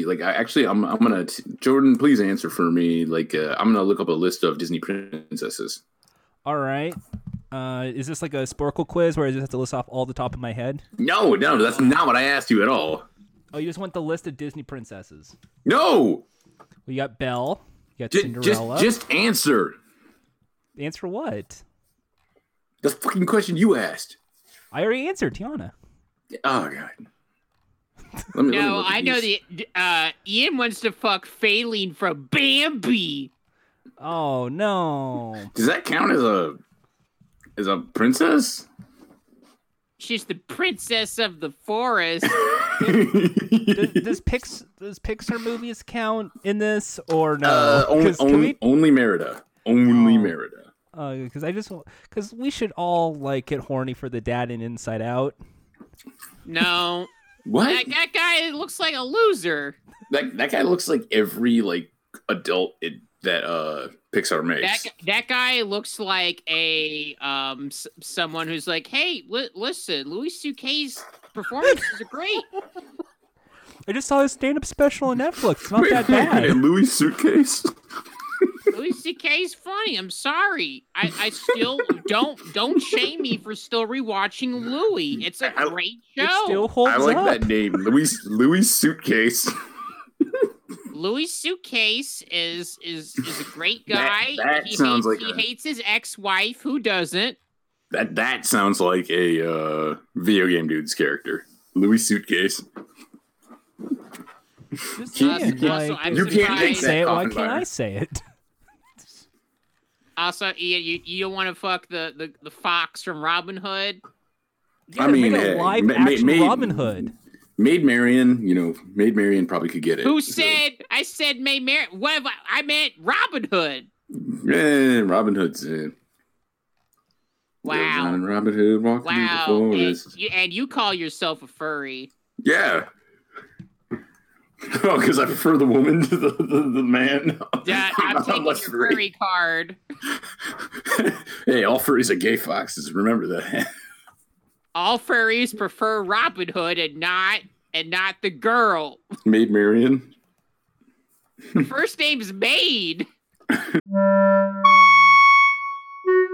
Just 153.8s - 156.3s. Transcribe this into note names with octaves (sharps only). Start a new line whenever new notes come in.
G3
C#6
F#4